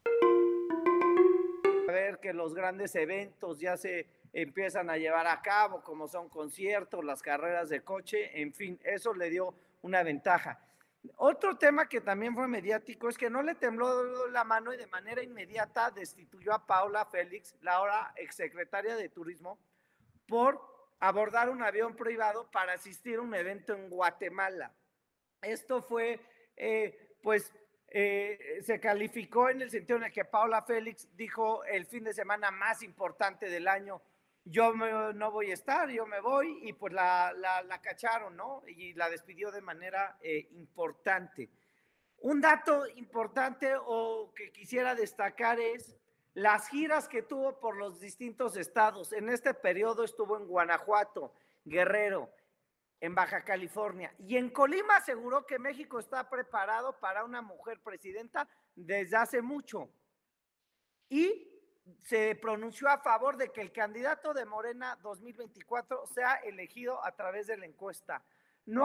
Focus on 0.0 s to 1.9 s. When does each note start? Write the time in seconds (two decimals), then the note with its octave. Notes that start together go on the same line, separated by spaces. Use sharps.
0.06 A#4
0.22 F4
0.70 E4
0.86 F4
1.01 F4
1.17 F#4
1.65 G4